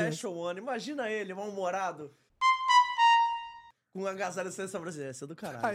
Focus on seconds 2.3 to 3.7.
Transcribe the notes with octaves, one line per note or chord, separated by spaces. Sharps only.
C6
B5
A#5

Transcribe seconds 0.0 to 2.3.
Special One. Imagina ele, mal-humorado,